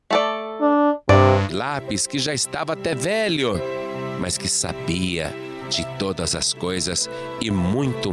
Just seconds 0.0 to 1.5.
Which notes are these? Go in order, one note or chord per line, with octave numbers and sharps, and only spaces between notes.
A3 A4 D5
D4
G2 C3 D5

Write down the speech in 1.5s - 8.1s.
lápis que já estava até velho, mas que sabia de todas as coisas e muito